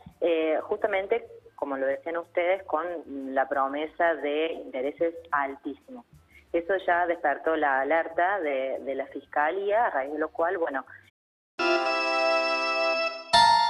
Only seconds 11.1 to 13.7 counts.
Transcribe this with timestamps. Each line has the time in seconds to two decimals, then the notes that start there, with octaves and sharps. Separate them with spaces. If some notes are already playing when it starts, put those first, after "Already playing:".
11.59 C4 E4 F4 G4 E5
11.86 E5
13.33 F5 A5 A#5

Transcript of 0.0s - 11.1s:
eh, justamente, como lo decían ustedes, con la promesa de intereses altísimos. Eso ya despertó la alerta de, la Fiscalía, a raíz de lo cual, bueno,